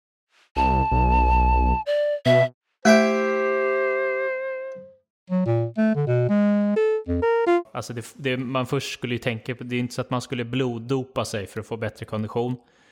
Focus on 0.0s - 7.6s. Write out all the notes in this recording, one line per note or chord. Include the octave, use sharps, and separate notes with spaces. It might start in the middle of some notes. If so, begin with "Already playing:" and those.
C2 A5
B1
D5
B2 E5
A3 E4 G4 C5 E5 G5
F#3
A#2
A3
D3
B2
G#3
A4
F2
A#4
F4